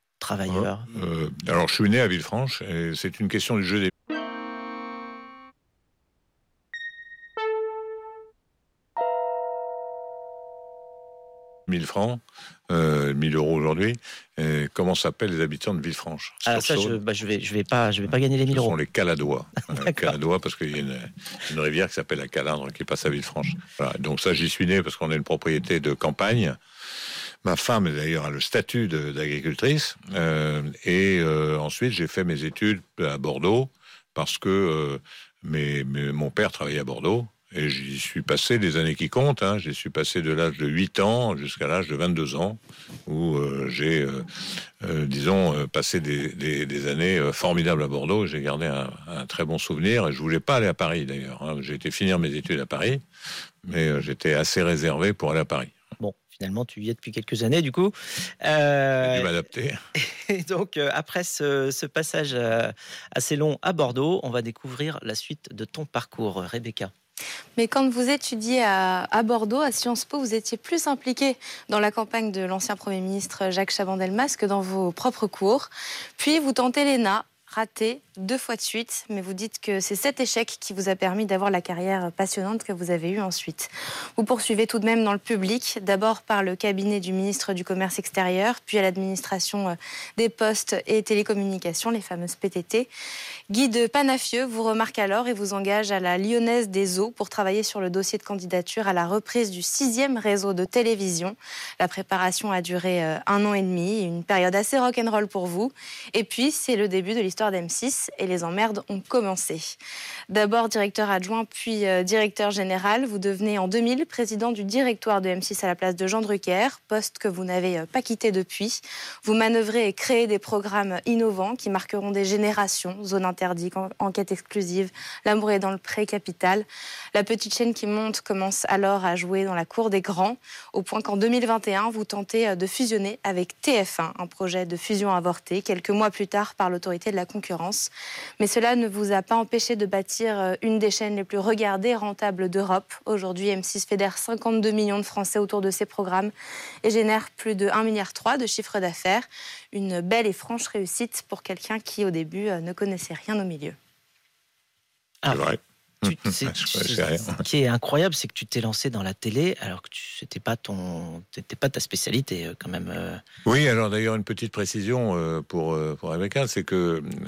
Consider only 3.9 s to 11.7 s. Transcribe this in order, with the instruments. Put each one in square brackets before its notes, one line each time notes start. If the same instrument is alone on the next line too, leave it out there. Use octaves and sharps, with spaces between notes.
[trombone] A#3 [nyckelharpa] C4 C#6 [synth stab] D#4 E5 G6
[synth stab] A#6
A4
[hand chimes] B4 E5 F5 A#5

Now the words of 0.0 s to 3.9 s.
travailleur euh, Alors, je suis né à Villefranche, et c'est une question du jeu des